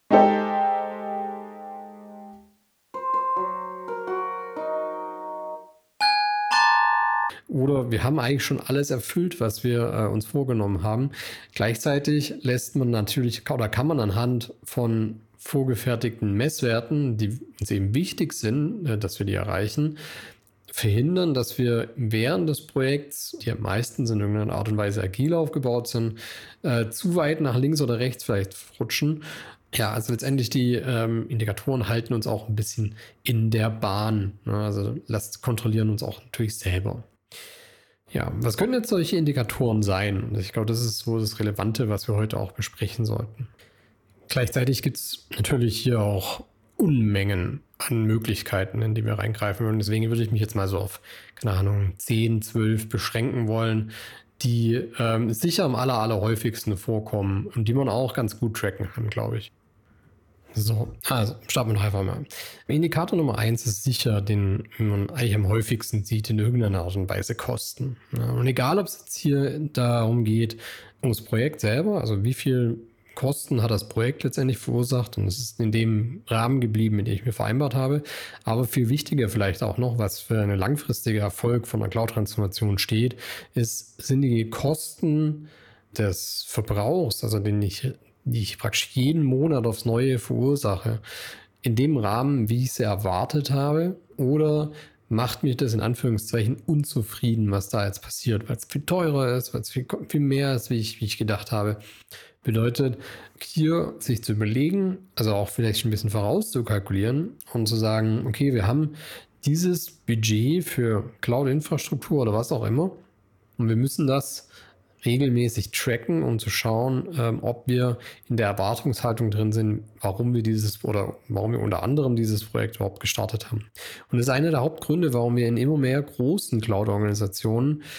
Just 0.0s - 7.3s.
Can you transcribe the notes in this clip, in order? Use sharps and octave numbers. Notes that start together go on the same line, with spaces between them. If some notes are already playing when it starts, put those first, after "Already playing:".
G#3 D#4 G4 A4 C5
C5
C5
F#3
A#4
F#4
D#4
G#5 F#6 G#6
A5 A#5 C6 D6 F#6 A6